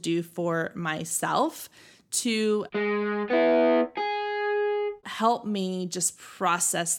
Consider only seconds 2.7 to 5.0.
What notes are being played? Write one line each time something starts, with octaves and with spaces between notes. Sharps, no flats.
G#3
B3 E4
G#4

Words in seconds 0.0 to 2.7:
do for myself to